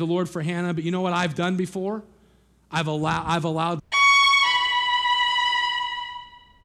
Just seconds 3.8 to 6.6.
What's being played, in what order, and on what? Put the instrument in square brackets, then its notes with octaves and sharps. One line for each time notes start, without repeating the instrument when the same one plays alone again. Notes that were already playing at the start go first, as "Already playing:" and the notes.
[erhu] C#6
B5